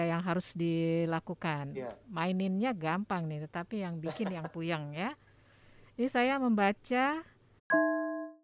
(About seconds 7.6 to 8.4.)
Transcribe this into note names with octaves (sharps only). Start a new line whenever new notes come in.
D#4 E5 C6 G#6